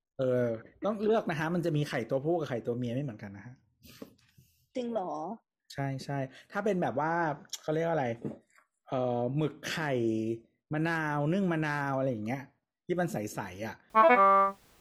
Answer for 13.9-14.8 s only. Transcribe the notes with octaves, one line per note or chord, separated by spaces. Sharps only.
A3
E4
B3
G3